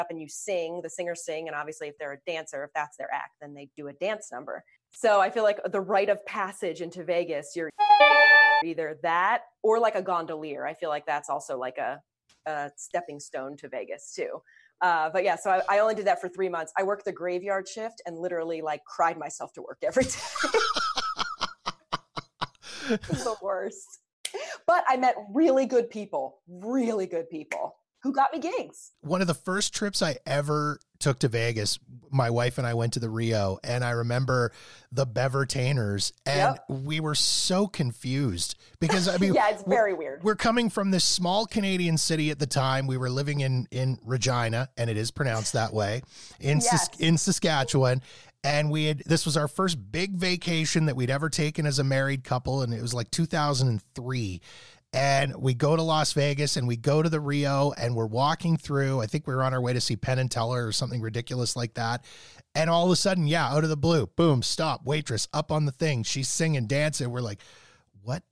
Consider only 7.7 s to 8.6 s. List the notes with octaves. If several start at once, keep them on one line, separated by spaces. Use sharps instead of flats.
G#5
G#5
D5
A5